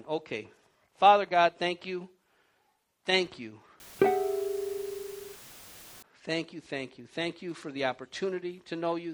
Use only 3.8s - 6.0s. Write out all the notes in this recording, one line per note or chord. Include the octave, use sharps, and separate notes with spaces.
G4 G#4 E5 F#5